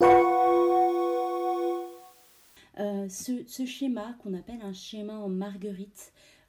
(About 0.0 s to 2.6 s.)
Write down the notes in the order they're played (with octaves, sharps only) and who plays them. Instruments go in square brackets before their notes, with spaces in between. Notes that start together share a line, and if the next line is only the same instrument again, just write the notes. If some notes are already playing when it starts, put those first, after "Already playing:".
[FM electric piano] F4 B4 F#5 C#6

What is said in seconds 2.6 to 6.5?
euh, ce, ce, schéma qu'on appelle un schéma en marguerite